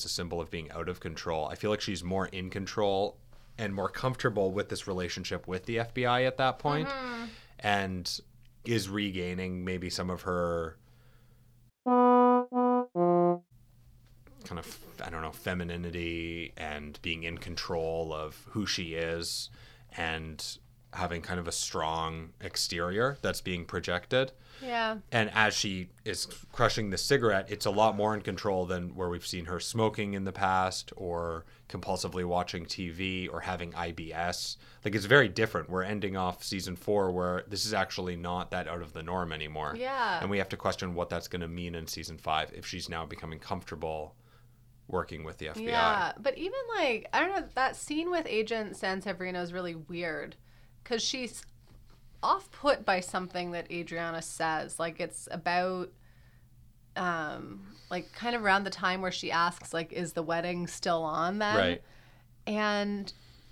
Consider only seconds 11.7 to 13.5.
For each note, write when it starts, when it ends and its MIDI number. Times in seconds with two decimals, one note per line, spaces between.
11.87 12.38 59
12.54 12.79 59
12.96 13.31 53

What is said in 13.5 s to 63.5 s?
kind of I don't know femininity and being in control of who she is and having kind of a strong exterior that's being projected. Yeah. And as she is crushing the cigarette, it's a lot more in control than where we've seen her smoking in the past or compulsively watching TV or having IBS. Like it's very different. We're ending off season four where this is actually not that out of the norm anymore. Yeah. And we have to question what that's going to mean in season five if she's now becoming comfortable working with the FBI. Yeah, but even like I don't know that scene with Agent Sanseverino is really weird because she's off put by something that Adriana says. Like it's about um like kind of around the time where she asks like is the wedding still on then Right. and